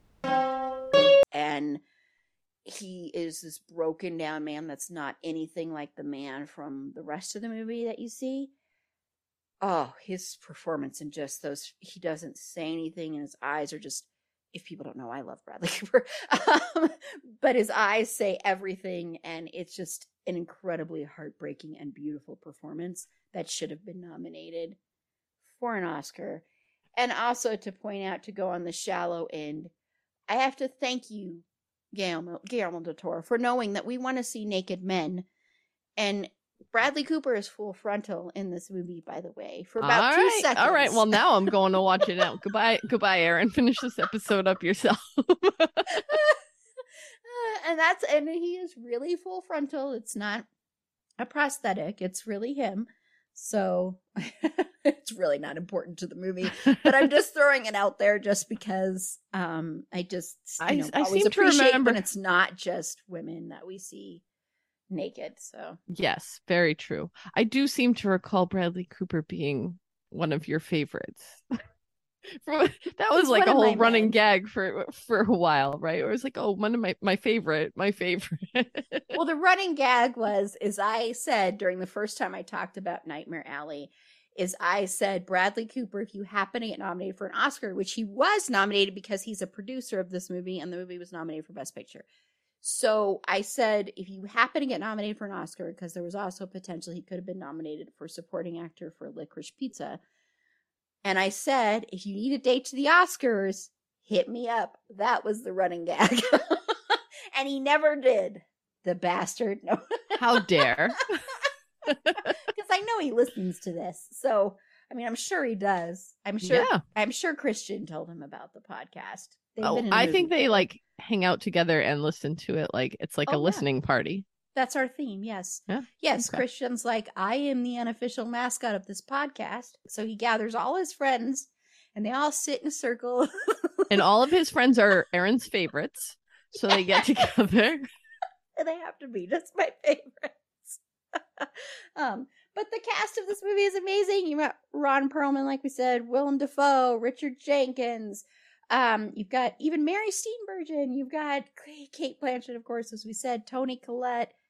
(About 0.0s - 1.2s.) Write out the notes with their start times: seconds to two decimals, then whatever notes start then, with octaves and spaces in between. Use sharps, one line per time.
0.24 C4
0.93 C#5